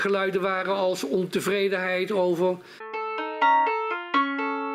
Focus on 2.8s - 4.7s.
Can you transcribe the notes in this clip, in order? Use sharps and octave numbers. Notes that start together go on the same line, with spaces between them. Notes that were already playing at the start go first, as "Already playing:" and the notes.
Already playing: A3
A4
D#4
C#4 A#5
A4
F4
C#4 C#6
A4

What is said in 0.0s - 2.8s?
geluiden waren als ontevredenheid over